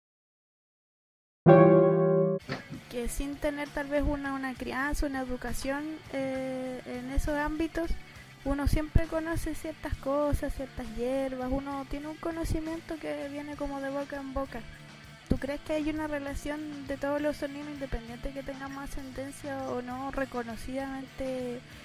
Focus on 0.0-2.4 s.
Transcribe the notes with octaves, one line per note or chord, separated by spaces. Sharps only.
E3 G3 F4 G4 C#5